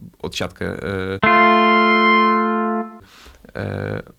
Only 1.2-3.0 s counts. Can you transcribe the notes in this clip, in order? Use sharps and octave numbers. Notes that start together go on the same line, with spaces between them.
A3 F4 C6